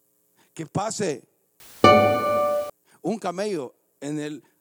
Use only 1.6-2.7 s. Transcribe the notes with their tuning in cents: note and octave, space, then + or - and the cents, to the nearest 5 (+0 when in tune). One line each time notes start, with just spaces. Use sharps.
D5 +5 F#5 +0